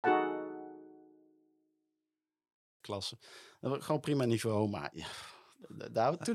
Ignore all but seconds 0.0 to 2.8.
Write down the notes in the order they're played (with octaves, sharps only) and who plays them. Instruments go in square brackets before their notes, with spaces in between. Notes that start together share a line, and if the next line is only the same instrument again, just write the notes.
[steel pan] D#4 F#4 G#4 A4 F#5 A5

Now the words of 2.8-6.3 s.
klasse. Dat was gewoon prima niveau. Maar ja, daar, toen